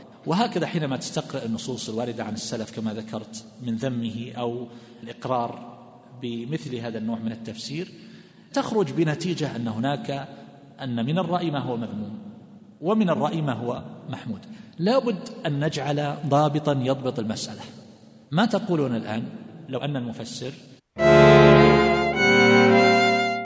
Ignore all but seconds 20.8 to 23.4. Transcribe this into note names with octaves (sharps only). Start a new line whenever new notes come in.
D2 D3 F3 G#3 E5
F5
A#2 G3 C4 F#5
F5